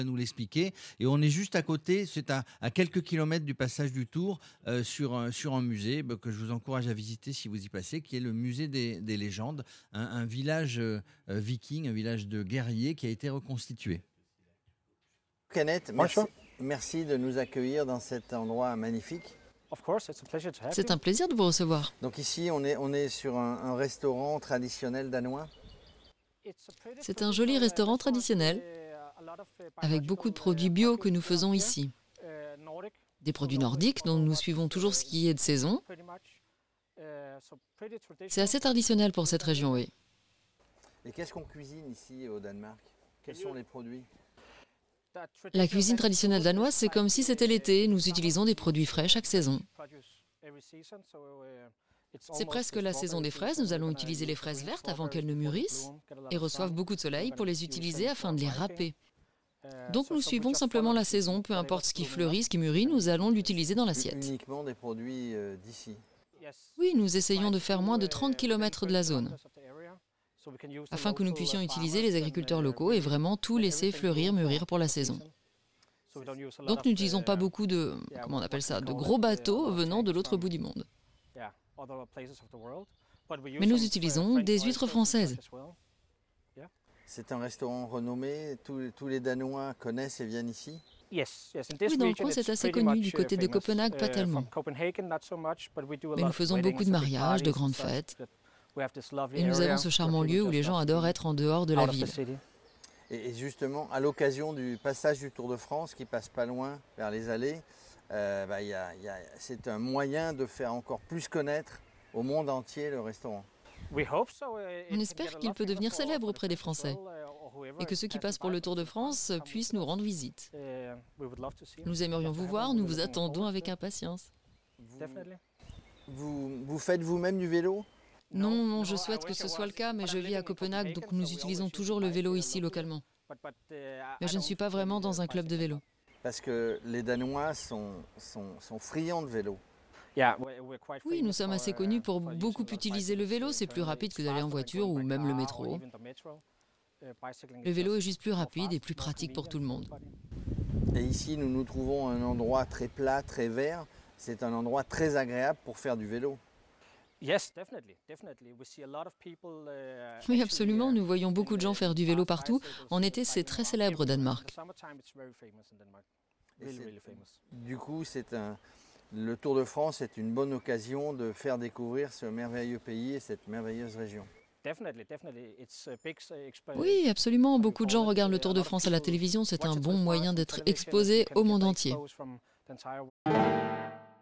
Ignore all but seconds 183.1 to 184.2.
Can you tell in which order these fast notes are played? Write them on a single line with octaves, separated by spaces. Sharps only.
D#3 A3 A2 G3 A#3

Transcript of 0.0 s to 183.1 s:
nous l'expliquer. Et on est juste à côté, c'est à, quelques kilomètres du passage du Tour, euh, sur, un, sur un musée bah, que je vous encourage à visiter si vous y passez, qui est le musée des, légendes, un, village euh, viking, un village de guerriers qui a été reconstitué. Kenneth, merci, merci de nous accueillir dans cet endroit magnifique. C'est un plaisir de vous recevoir. Donc ici, on est, on est sur un, restaurant traditionnel danois. C'est un joli restaurant traditionnel avec beaucoup de produits bio que nous faisons ici. Des produits nordiques dont nous suivons toujours ce qui est de saison. C'est assez traditionnel pour cette région, oui. Et qu'est-ce qu'on cuisine ici au Danemark? Quels sont les produits? La cuisine traditionnelle danoise, c'est comme si c'était l'été. Nous utilisons des produits frais chaque saison. C'est presque la saison des fraises. Nous allons utiliser les fraises vertes avant qu'elles ne mûrissent et reçoivent beaucoup de soleil pour les utiliser afin de les râper. Donc nous suivons simplement la saison, peu importe ce qui fleurit, ce qui mûrit, nous allons l'utiliser dans l'assiette. Uniquement des produits euh, d'ici. Oui, nous essayons de faire moins de 30 km de la zone afin que nous puissions utiliser les agriculteurs locaux et vraiment tout laisser fleurir, mûrir pour la saison. Donc nous n'utilisons pas beaucoup de, comment on appelle ça, de gros bateaux venant de l'autre bout du monde. Mais nous utilisons des huîtres françaises. C'est un restaurant renommé, tous, les Danois connaissent et viennent ici? Oui, dans le coin, c'est assez connu. Du côté de Copenhague, pas tellement. Mais nous faisons beaucoup de mariages, de grandes fêtes. Et nous avons ce charmant lieu où les gens adorent être en dehors de la ville. Et justement, à l'occasion du passage du Tour de France, qui passe pas loin vers les allées, euh, bah, c'est un moyen de faire encore plus connaître au monde entier le restaurant. On espère qu'il peut devenir célèbre auprès des Français et que ceux qui passent pour le Tour de France puissent nous rendre visite. Nous aimerions vous voir, nous vous attendons avec impatience. Vous, vous faites vous-même du vélo? Non, non, je souhaite que ce soit le cas, mais je vis à Copenhague, donc nous utilisons toujours le vélo ici localement. Mais je ne suis pas vraiment dans un club de vélo. Parce que les Danois sont, sont, friands de vélo. Oui, nous sommes assez connus pour beaucoup utiliser le vélo. C'est plus rapide que d'aller en voiture ou même le métro. Le vélo est juste plus rapide et plus pratique pour tout le monde. Et ici, nous nous trouvons à un endroit très plat, très vert. C'est un endroit très agréable pour faire du vélo. Oui, absolument. Nous voyons beaucoup de gens faire du vélo partout. En été, c'est très célèbre au Danemark. Du coup, c'est un, le Tour de France est une bonne occasion de faire découvrir ce merveilleux pays et cette merveilleuse région. Oui, absolument. Beaucoup de gens regardent le Tour de France à la télévision. C'est un bon moyen d'être exposé au monde entier.